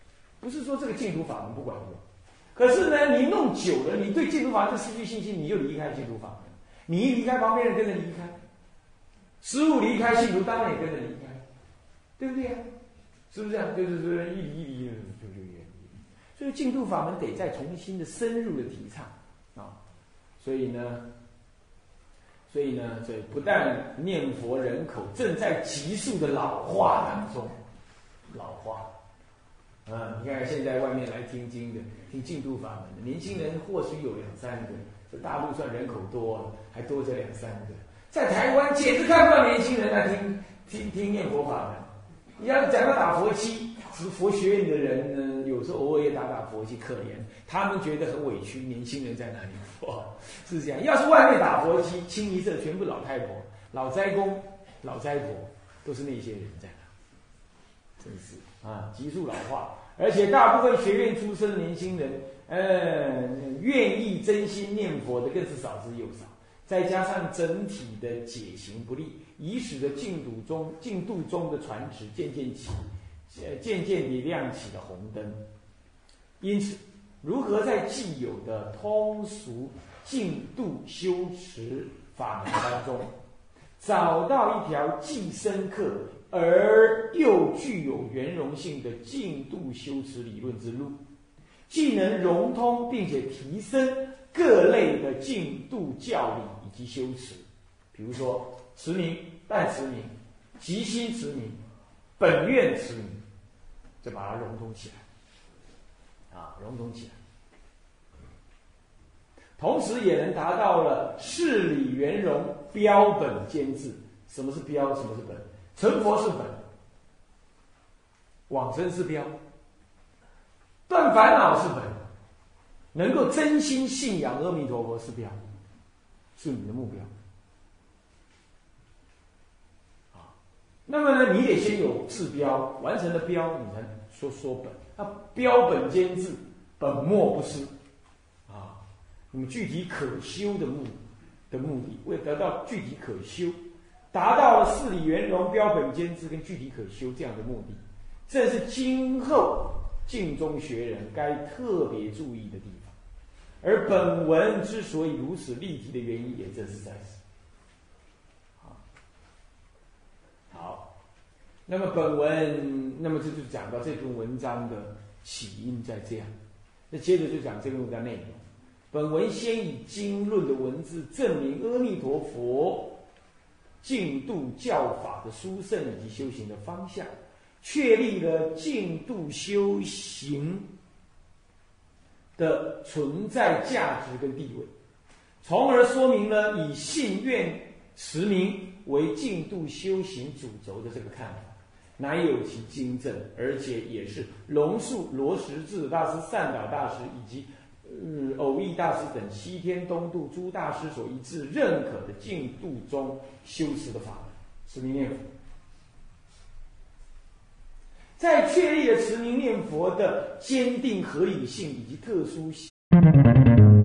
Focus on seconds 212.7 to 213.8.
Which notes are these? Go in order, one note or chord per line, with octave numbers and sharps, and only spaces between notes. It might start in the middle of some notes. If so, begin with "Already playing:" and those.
F3
D#3
C#3
A#2
C3
A#2
G#2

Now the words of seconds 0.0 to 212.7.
不是说这个净土法门不管用，可是呢，你弄久了，你对净土法门失去信心，你就离开净土法门。你一离开，旁边人跟着离开，师傅离开，信徒当然也跟着离开，对不对呀？是不是这样？就是说一离一离就就远离。所以净土法门得再重新的深入的提倡啊。所以呢，所以呢，这不但念佛人口正在急速的老化当中，老化。啊，你看现在外面来听经的、听净土法门的年轻人，或许有两三个。这大陆算人口多了，还多这两三个。在台湾简直看不到年轻人来听听听念佛法门。你要讲到打佛七，佛学院的人呢，有时候偶尔也打打佛七，可怜他们觉得很委屈。年轻人在哪里？佛是这样。要是外面打佛七，清一色全部老太婆、老斋公、老斋婆，都是那些人在那，真是。啊，急速老化，而且大部分学院出身的年轻人，呃，愿意真心念佛的更是少之又少。再加上整体的解行不利，已使得净土中净土中的船只渐渐起，呃，渐渐地亮起了红灯。因此，如何在既有的通俗净度修持法门当中，找到一条既深刻？而又具有圆融性的净度修持理论之路，既能融通并且提升各类的净度教理以及修持，比如说持名、代持名、即心持名、本愿持名，就把它融通起来，啊，融通起来，同时也能达到了事理圆融、标本兼治。什么是标？什么是本？成佛是本，往生是标，断烦恼是本，能够真心信仰阿弥陀佛是标，是你的目标。那么呢，你得先有治标，完成了标，你才说说本。那标本兼治，本末不失。啊，那么具体可修的目的目的，为得到具体可修。达到了事理圆融、标本兼治跟具体可修这样的目的，这是今后敬中学人该特别注意的地方。而本文之所以如此立体的原因，也正是在此。好，好，那么本文，那么这就讲到这篇文章的起因在这样。那接着就讲这篇文章内容。本文先以经论的文字证明阿弥陀佛。净度教法的殊胜以及修行的方向，确立了净度修行的存在价值跟地位，从而说明了以信愿持名为净度修行主轴的这个看法，乃有其精正，而且也是龙树罗什智大师、善导大师以及。嗯，偶益大师等西天东渡诸大师所一致认可的净度中修持的法门，持名念佛。在确立了持名念佛的坚定合理性以及特殊